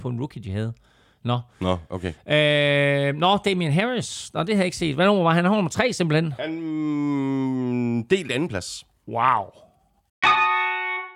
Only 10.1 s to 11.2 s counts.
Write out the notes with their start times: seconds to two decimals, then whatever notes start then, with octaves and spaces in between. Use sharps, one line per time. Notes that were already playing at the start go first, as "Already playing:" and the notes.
10.24 F#4 A5 D#6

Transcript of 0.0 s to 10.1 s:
på en rookie, de havde. Nå, Nå, okay. øh, nå Damien Harris. Nå, det havde jeg ikke set. Hvad nummer var han? Han var nummer tre, simpelthen. Han mm, delt anden plads. Wow.